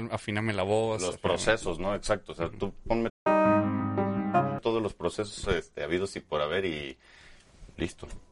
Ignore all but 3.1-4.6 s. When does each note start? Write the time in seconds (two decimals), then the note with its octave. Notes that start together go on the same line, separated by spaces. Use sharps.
3.26 G3 D#4
3.45 G#2
3.62 C4
3.80 G#2
3.97 G3
4.16 G#2
4.34 C#3 F4